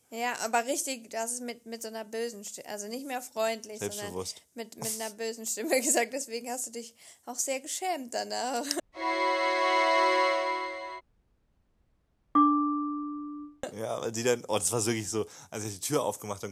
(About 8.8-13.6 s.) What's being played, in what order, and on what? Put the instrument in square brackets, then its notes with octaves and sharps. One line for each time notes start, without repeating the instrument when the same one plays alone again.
[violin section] E4 F#4 C#5 E5 B5 C7
[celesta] D4 D6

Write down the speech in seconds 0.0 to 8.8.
Ja, aber richtig, du hast es mit, mit so einer bösen Stimme, also nicht mehr freundlich, sondern Selbstbewusst. mit, mit einer bösen Stimme gesagt. Deswegen hast du dich auch sehr geschämt danach.